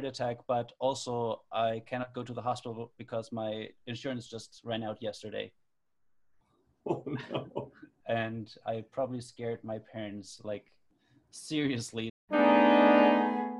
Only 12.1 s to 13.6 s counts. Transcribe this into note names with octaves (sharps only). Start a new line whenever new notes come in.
A3 B3 D4 D#4 G#4